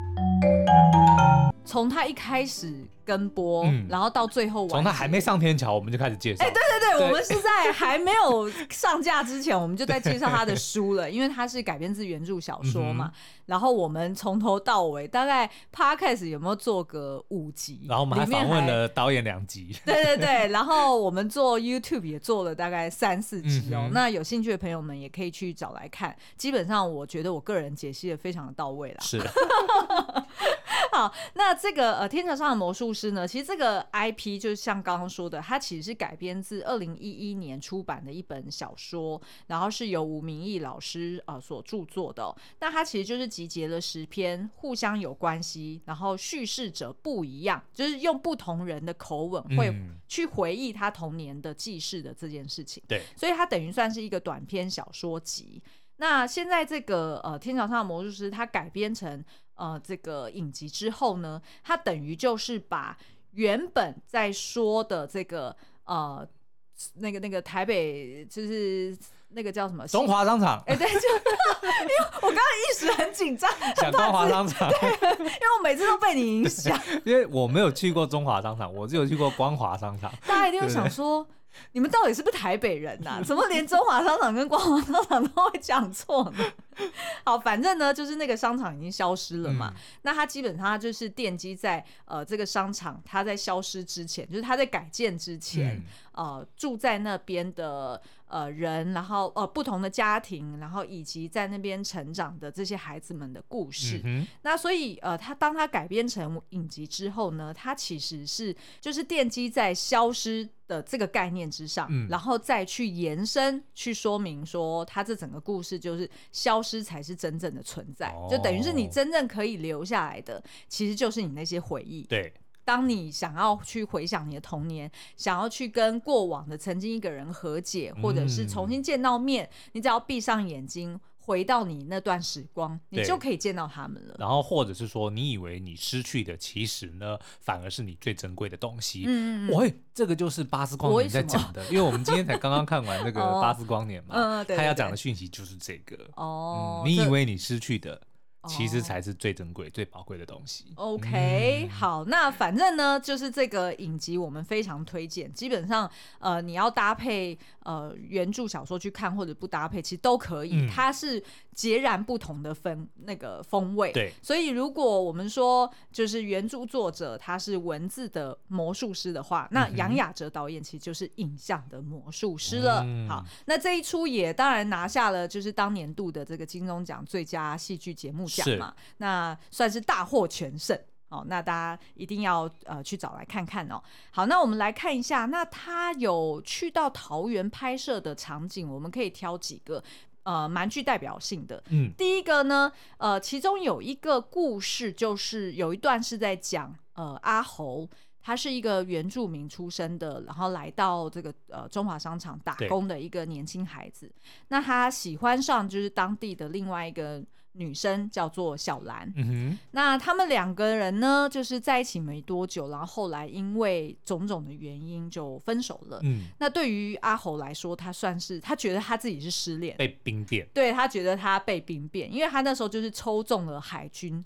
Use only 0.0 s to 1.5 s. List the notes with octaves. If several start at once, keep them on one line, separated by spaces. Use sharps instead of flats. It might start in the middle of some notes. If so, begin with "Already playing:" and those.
Already playing: F2
F#3
E2 C5 D5
E3 F#5 G#5
E2 G#5 A#5
A#5
C#3 G5 A5